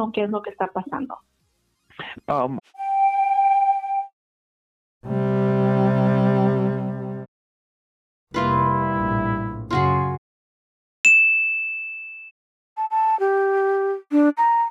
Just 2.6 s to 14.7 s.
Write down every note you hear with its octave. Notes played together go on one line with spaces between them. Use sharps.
G5
C3 G3
F1 G3 A#3 E4 F4 B4
A#1 A2
F#2 C#3 F4 F#4 G#4
E7
A5
A5
G4
D4
A#5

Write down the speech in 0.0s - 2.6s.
o qué es lo que está pasando. Um,